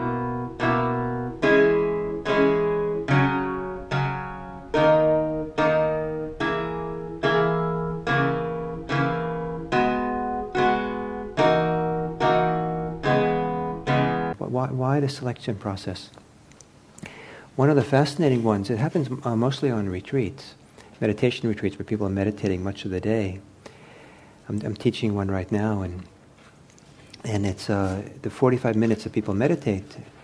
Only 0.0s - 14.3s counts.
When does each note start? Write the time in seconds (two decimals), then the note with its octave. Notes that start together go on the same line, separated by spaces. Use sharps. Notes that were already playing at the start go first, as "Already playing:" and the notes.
Already playing: B2 A#3 E4
0.60 B2 A#3 E4
1.42 E3 G#3 C#4 E4 G#4
2.25 E3 G#3 C#4 E4 G#4
3.08 C#3 F#3 C#4
3.91 C#3 F#3 C#4
4.74 D#3 A#3 D#4 A#4
5.58 D#3 A#3 D#4 A#4
6.40 E3 A#3 E4 G#4
7.23 E3 A#3 E4 G#4
8.07 C#3 E3 A#3
8.89 C#3 E3 A#3
9.72 G#3 B3 F#4
10.55 G#3 B3 F#4
11.37 E3 A#3 D#4 F#4 A#4
12.20 E3 A#3 D#4 F#4 A#4
13.03 C#3 E3 G#3 B3
13.87 C#3 E3 G#3 B3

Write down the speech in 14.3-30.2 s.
Why, why the selection process? one of the fascinating ones, it happens uh, mostly on retreats, meditation retreats where people are meditating much of the day. I'm, I'm teaching one right now, and and it's uh, the 45 minutes that people meditate.